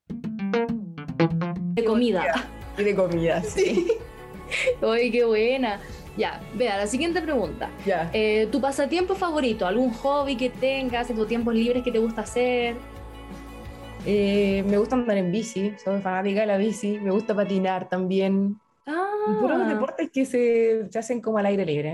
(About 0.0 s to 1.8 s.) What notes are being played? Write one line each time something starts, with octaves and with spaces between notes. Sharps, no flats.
A#3
A3
G3
A#3
A#3
E3
D3
C3
E3
E3
F3
F3